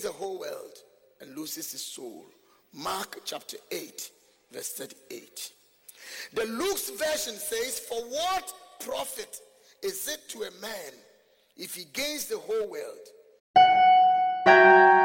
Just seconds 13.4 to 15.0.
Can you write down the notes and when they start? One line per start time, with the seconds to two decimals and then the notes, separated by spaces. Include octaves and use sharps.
13.56 F#5
14.46 F#4 E5 G5 A#5 G6 G#6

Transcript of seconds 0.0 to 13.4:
the whole world and loses his soul? Mark chapter 8, verse 38. The Luke's version says, For what profit is it to a man if he gains the whole world